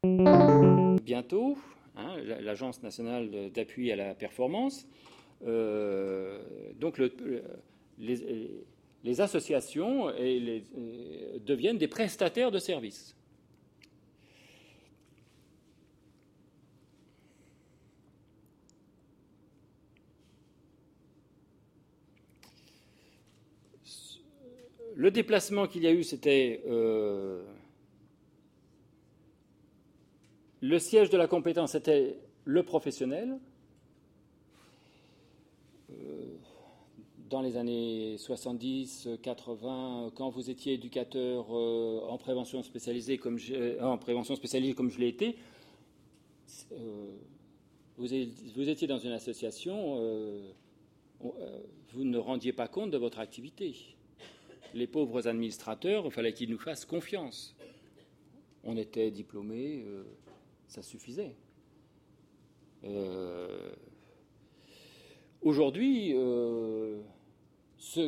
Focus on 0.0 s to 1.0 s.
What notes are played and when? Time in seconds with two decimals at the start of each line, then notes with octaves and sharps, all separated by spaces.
0.04 F#3
0.19 F#3
0.26 D4
0.33 C#3 F4
0.40 D4
0.48 C#3 A4
0.62 F#3
0.77 F#3